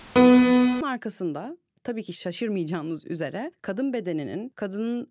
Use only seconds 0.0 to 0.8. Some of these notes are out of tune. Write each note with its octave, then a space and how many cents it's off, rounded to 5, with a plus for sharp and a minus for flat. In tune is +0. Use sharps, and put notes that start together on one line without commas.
B3 +15